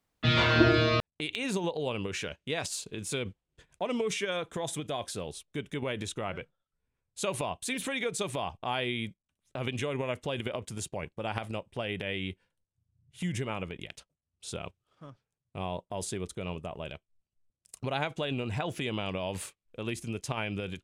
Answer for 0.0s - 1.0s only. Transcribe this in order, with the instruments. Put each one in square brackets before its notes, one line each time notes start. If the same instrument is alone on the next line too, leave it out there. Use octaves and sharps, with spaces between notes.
[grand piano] A#2 [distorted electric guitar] D#3
[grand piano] A#3 E4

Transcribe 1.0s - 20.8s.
it is a little Onimusha. Yes, it's a Onimusha crossed with Dark Souls. Good good way to describe it. So far, seems pretty good so far. I have enjoyed what I've played of it up to this point, but I have not played a huge amount of it yet. So Huh. I'll I'll see what's going on with that later. What I have played an unhealthy amount of, at least in the time that it